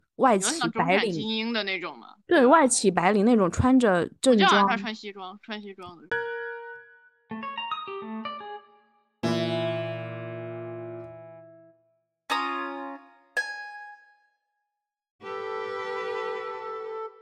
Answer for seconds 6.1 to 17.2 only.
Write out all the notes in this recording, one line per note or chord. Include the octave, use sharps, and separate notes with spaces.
A#4 F#6 G#6
A3
C#5
A#5
D#6
G4
A3
D5
G#4
A#2 E3
C#4 F4 A#5 D#6
G#5
G4 A4 B4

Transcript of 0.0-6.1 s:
外企白领精英的那种吗？对外企白领那种穿着正装，他穿西装，穿西装的。